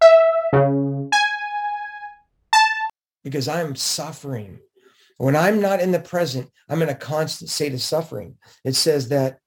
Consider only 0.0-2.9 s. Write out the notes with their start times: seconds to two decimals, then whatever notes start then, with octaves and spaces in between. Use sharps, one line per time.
0.01 E5
0.53 C#3
1.12 G#5
2.53 A5